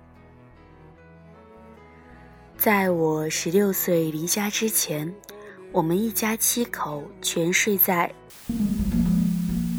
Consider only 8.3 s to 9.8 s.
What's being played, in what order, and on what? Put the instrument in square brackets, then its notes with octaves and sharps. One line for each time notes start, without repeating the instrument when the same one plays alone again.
[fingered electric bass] A#3
G#3
G3
[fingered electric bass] F3 [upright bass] G#3
[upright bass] A#3
G#3
A#3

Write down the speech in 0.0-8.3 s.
在我十六岁离家之前，我们一家七口全睡在